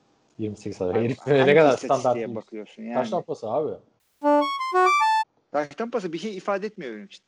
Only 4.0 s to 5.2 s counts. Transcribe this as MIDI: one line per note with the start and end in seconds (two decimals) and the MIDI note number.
4.24 4.40 62
4.41 4.56 85
4.59 4.70 84
4.74 4.86 66
4.86 5.00 86
5.01 5.21 81